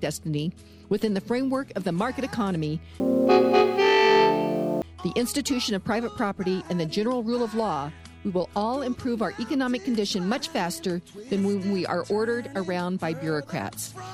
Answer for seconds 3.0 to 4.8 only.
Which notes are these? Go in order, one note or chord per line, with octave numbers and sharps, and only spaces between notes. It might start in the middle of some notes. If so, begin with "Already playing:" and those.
Already playing: A#2 G3 C4
F#4 G#4
F#4 G#4
G4 A4
D3 F3 A3